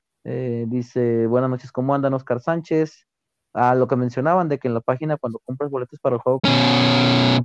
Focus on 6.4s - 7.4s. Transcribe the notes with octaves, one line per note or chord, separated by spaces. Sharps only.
B2 C#4